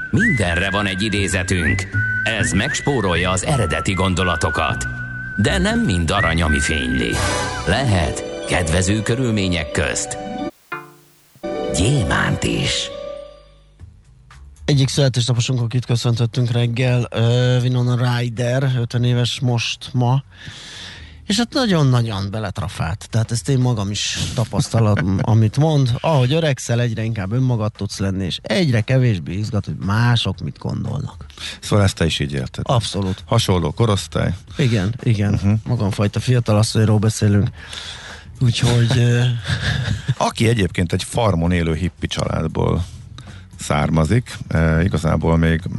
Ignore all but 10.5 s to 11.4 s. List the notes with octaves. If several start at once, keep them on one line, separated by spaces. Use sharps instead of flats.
D3 F3 F4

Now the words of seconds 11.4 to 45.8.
gyémánt is. Egyik születésnaposunk, akit köszöntöttünk reggel, uh, Winona Ryder, 50 éves most ma, és hát nagyon-nagyon beletrafált. Tehát ezt én magam is tapasztalom, amit mond. Ahogy öregszel, egyre inkább önmagad tudsz lenni, és egyre kevésbé izgat, hogy mások mit gondolnak. Szóval ezt te is így érted. Abszolút. Hasonló korosztály. Igen, igen. Uh-huh. Magamfajta fiatalasszonyról beszélünk. Úgyhogy... Aki egyébként egy farmon élő hippi családból származik. E, igazából még